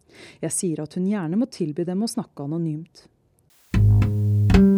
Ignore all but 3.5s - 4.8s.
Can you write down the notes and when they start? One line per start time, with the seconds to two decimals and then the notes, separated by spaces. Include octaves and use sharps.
3.74 G#1
4.02 G#2
4.50 G3 G#3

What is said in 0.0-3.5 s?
Jeg sier at hun gjerne må tilby dem å snakke anonymt.